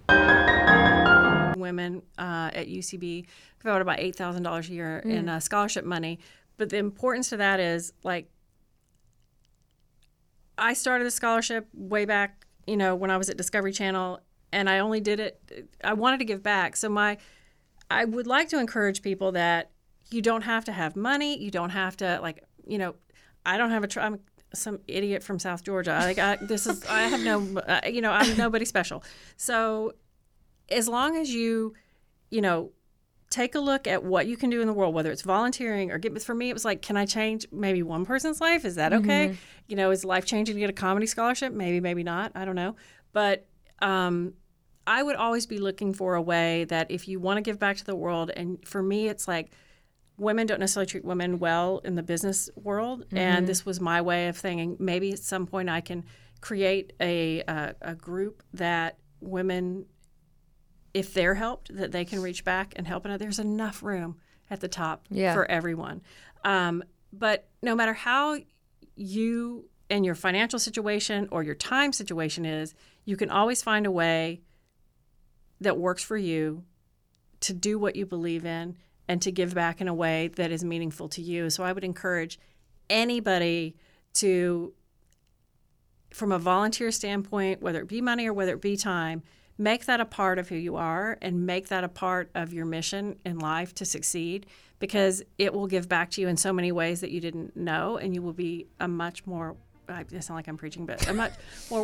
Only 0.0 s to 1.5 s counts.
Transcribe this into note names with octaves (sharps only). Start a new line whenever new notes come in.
G#3 D#4 G4 C#5 G6
G#6
A#6
F3 G#3 C#4 F4 A#4 G#6
G#6
F6
D#3 G3 C4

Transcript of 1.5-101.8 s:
women uh, at UCB. Give out about eight thousand dollars a year mm. in uh, scholarship money. But the importance to that is like I started a scholarship way back, you know, when I was at Discovery Channel, and I only did it. I wanted to give back. So my, I would like to encourage people that you don't have to have money. You don't have to like, you know, I don't have a. I'm some idiot from South Georgia. Like I, this is. I have no. Uh, you know, I'm nobody special. So, as long as you, you know, take a look at what you can do in the world, whether it's volunteering or get. For me, it was like, can I change maybe one person's life? Is that okay? Mm-hmm. You know, is life changing to get a comedy scholarship? Maybe, maybe not. I don't know. But um, I would always be looking for a way that if you want to give back to the world, and for me, it's like women don't necessarily treat women well in the business world, mm-hmm. and this was my way of thinking maybe at some point I can create a a, a group that women, if they're helped, that they can reach back and help another. There's enough room at the top yeah. for everyone, um, but no matter how you and your financial situation or your time situation is, you can always find a way that works for you to do what you believe in and to give back in a way that is meaningful to you. So I would encourage anybody to, from a volunteer standpoint, whether it be money or whether it be time, make that a part of who you are and make that a part of your mission in life to succeed because it will give back to you in so many ways that you didn't know and you will be a much more I sound like I'm preaching, but a much more